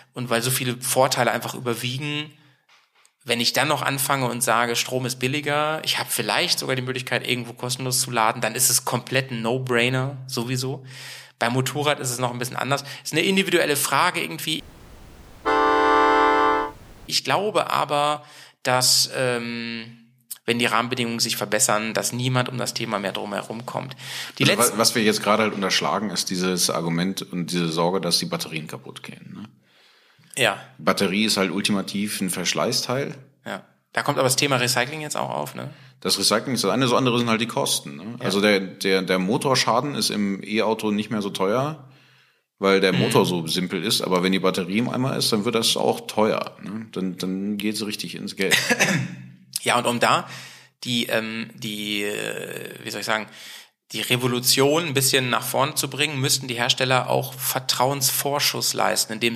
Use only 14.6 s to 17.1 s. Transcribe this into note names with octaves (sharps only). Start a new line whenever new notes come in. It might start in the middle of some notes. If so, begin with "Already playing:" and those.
D4 E4 G4 A4 C5